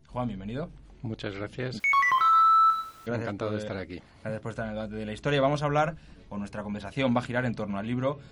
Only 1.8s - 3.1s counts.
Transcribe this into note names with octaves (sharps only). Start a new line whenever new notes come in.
C#7
C#6
B6
C6
E6